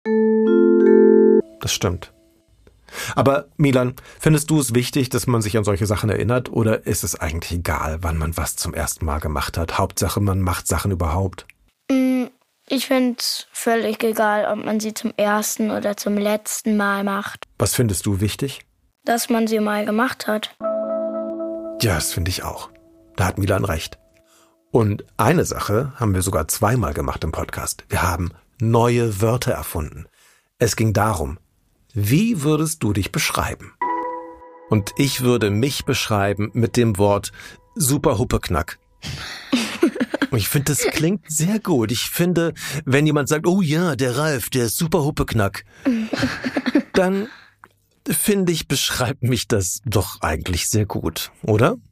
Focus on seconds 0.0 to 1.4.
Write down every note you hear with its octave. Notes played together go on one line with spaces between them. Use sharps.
A3 A4
C4 F4
G4
A3 A4